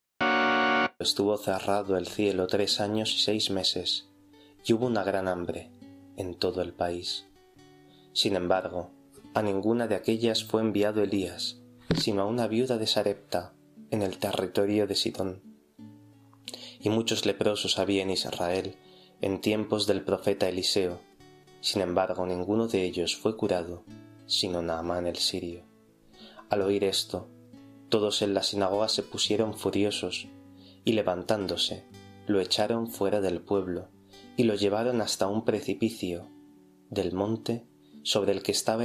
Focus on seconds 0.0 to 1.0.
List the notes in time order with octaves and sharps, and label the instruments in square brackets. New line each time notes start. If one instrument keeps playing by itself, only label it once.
[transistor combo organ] A#3 D4 F#4 C#5 F5 F#5